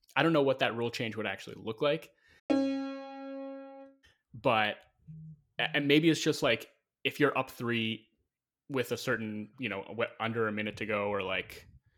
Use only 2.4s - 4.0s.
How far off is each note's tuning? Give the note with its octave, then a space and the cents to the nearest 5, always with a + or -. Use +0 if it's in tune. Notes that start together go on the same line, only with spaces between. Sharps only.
C#4 -35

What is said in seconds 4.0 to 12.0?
but and maybe it's just like if you're up three with a certain you know under a minute to go or like